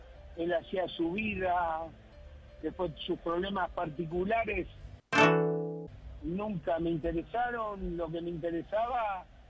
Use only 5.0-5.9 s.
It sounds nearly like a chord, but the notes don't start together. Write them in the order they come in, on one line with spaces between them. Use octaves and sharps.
C4 D4 A4 E3 F#4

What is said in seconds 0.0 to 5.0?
él hacía su vida, después sus problemas particulares